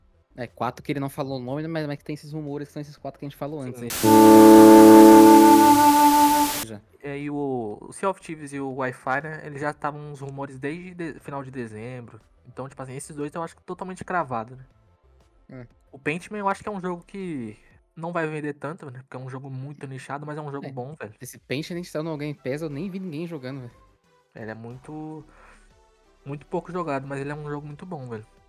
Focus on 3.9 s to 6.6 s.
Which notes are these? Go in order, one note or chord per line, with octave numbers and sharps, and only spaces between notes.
A2 D4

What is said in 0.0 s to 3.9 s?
É, quatro que ele não falou o nome, né, mas, mas que tem esses rumores que são esses quatro que a gente falou antes Sim.